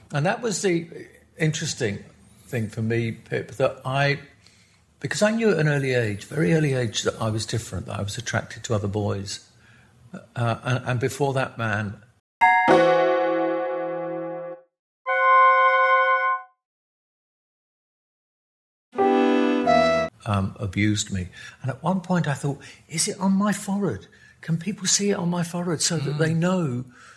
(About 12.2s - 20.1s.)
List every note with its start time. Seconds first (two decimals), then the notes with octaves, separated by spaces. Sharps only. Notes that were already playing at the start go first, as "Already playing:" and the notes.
12.41 F#5 A#5 G#6 C7
12.68 E3 F#4 C5
15.07 C5 F#5 C6
18.98 B3 D4 E4 G4
19.66 E2 A#3 E5 F5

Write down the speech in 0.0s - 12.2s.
And that was the interesting thing for me, Pip, that I, because I knew at an early age, very early age, that I was different, that I was attracted to other boys. Uh, and, and before that man